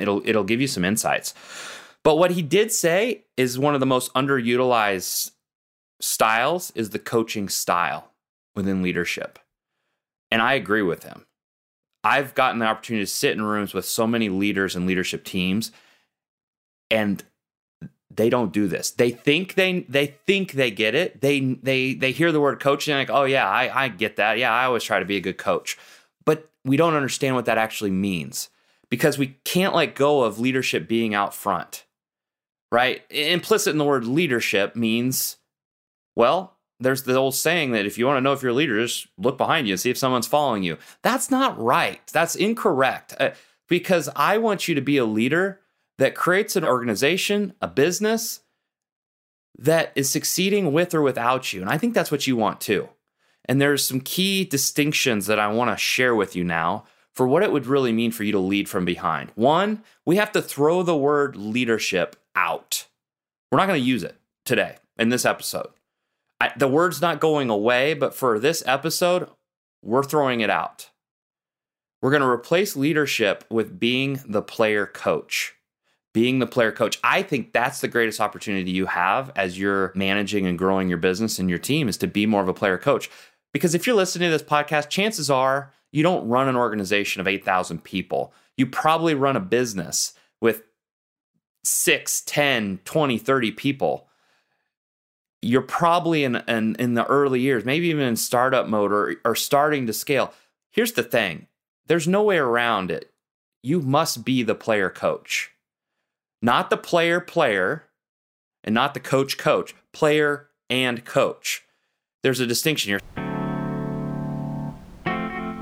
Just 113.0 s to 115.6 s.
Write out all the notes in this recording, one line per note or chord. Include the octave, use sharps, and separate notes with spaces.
D3 F#3 A3 C4
F3 A3 C4 F#4
F#4